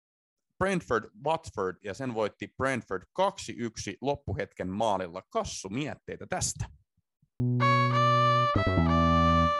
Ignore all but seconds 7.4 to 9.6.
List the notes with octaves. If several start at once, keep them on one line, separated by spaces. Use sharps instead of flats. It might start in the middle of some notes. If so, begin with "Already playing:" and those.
Already playing: B2
C#5
D5
G2 E5
F#2
E2
D5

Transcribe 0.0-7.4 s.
Brentford Watford, ja sen voitti Brentford 2-1 loppuhetken maalilla. Kassu mietteitä tästä.